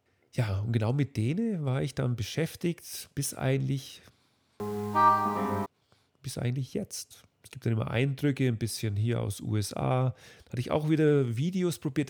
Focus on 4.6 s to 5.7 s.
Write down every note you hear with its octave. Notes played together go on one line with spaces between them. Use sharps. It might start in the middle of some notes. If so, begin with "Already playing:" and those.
Already playing: G#2
D#4 G4
G#2
G2 C4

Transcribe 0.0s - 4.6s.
Ja, und genau mit denen war ich dann beschäftigt, bis eigentlich